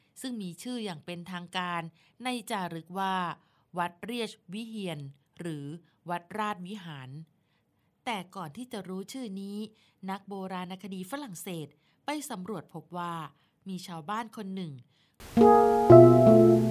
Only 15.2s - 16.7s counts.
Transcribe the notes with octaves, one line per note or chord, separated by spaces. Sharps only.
A#3 G#4
B2 F4 E5
A3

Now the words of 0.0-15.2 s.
ซึ่งมีชื่ออย่างเป็นทางการในจารึกว่าวัดเรียชวิเฮียนหรือวัดราชวิหารแต่ก่อนที่จะรู้ชื่อนี้นักโบราณคดีฝรั่งเศสไปสำรวจพบว่ามีชาวบ้านคนหนึ่ง